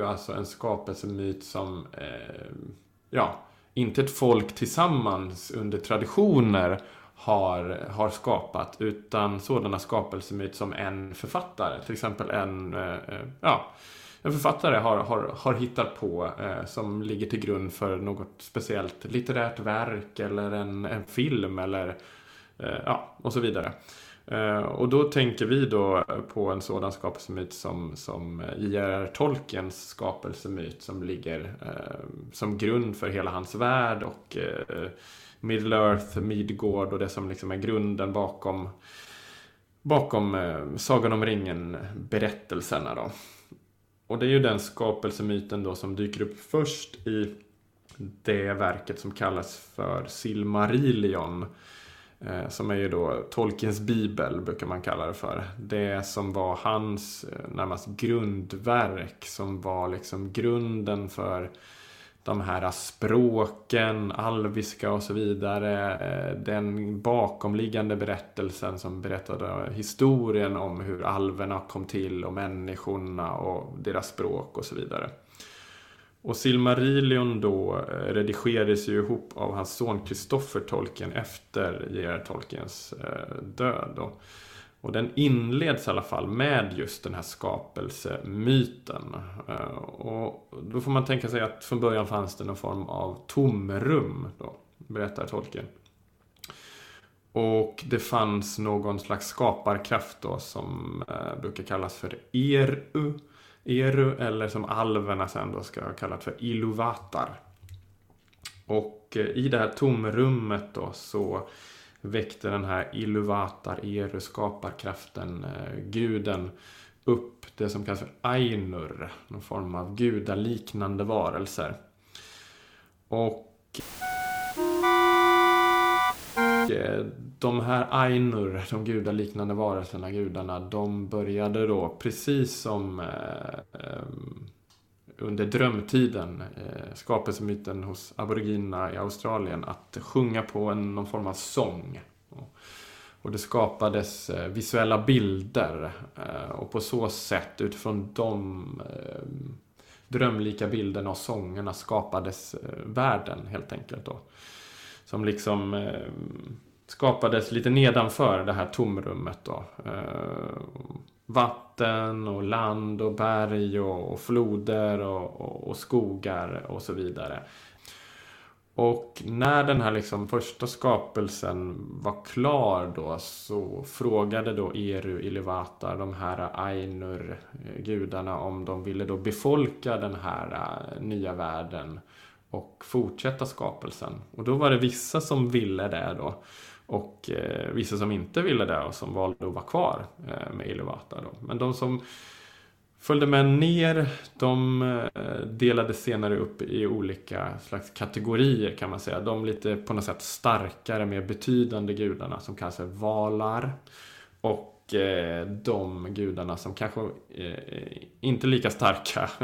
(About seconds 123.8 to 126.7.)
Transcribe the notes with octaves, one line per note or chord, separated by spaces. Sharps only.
F#5
D#4 F4
F#5 B5 D6
A#3 A#4 G5 C6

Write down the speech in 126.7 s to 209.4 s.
eh, de här Ainur, de gudaliknande varelserna, gudarna, de började då precis som eh, eh, under drömtiden, eh, skapelsemyten hos aboriginerna i Australien, att sjunga på en, någon form av sång. Och det skapades eh, visuella bilder. Eh, och på så sätt, utifrån de eh, drömlika bilderna och sångerna skapades världen helt enkelt. Då. Som liksom skapades lite nedanför det här tomrummet. Då. Vatten och land och berg och, floder och, och, och skogar och så vidare. Och när den här liksom första skapelsen var klar då så frågade då Eru Ilivata de här Ainur gudarna om de ville då befolka den här eh, nya världen och fortsätta skapelsen. Och då var det vissa som ville det då. Och eh, vissa som inte ville det och som valde att vara kvar eh, med Ilivata då. Men de som följde med ner. De eh, delades senare upp i olika slags kategorier kan man säga. De lite på något sätt starkare, mer betydande gudarna som kallas för valar. Och eh, de gudarna som kanske eh, inte lika starka